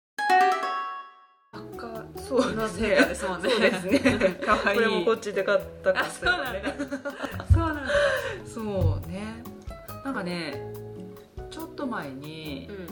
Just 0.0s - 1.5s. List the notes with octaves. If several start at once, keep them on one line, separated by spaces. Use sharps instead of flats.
G#5
F#4
G4
E5
C#5